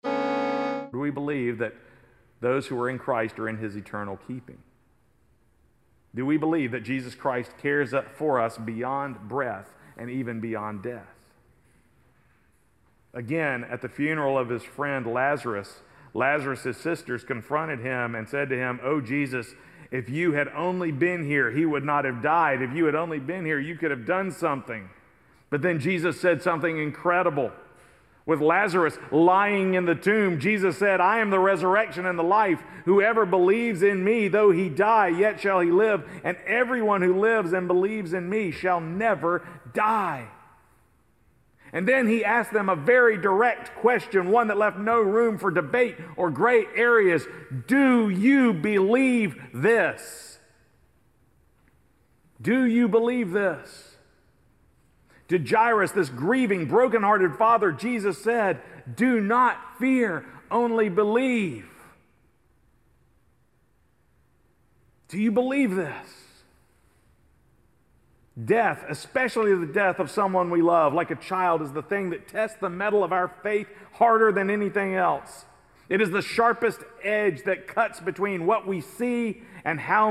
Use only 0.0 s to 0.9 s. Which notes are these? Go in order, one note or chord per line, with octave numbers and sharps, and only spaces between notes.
D3 A3 B3 C#4